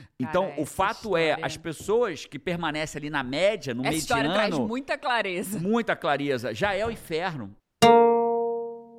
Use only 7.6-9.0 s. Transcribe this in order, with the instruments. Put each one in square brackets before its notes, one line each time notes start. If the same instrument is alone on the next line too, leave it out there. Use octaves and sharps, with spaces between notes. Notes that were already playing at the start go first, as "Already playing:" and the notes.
[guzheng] A#3